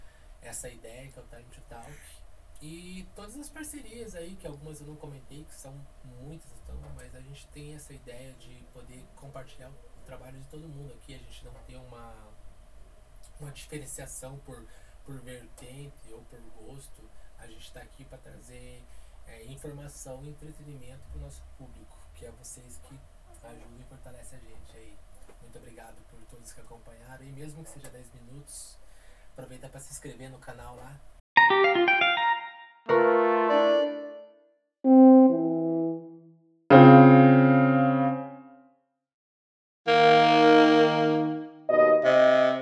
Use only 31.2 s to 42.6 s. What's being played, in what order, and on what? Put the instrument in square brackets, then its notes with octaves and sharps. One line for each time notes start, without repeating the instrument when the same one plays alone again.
[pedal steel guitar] A#5
G4
F5
F4
G5
F5
A#5
[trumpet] A3 [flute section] F4 [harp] A#4 B4 C#6
[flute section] D4 E4 [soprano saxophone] D5
[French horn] C4
E3
[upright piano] C#3 C4 F4
[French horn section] D#3 [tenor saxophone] A#3
[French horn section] D#2 B2 D#5
[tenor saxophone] C3 [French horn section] D#5